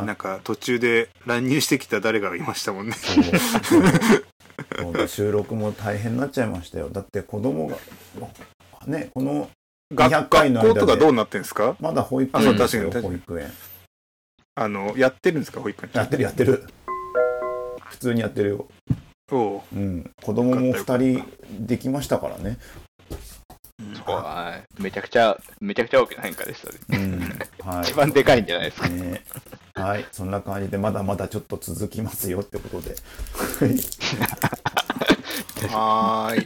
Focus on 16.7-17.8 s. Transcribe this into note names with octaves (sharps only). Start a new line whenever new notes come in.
F#4
B4 D#5 F#5
F#4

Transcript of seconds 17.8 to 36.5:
普通にやってるよ。おううん。子供も2人できましたからね。はい。めちゃくちゃ、めちゃくちゃ大きな変化でしたね。うん。はい。一番でかいんじゃないですか。ね。はい。そんな感じで、まだまだちょっと続きますよってことで。はーい。